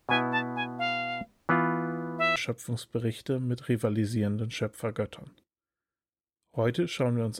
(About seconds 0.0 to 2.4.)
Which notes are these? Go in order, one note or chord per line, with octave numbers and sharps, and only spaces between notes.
B2 B3 E4 G#5
A5
G#5
F5
E3 B3 F4
E5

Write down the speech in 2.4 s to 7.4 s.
Schöpfungsberichte mit rivalisierenden Schöpfergöttern. Heute schauen wir uns